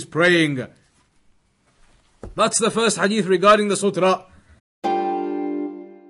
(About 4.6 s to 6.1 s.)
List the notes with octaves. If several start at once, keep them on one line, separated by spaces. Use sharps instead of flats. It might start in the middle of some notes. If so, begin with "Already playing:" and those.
G3 D4 F4 A4 F5 G5